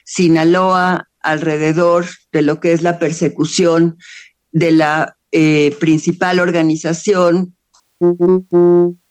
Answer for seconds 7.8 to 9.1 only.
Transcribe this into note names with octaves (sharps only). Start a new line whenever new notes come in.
F3
F3
F#3
F3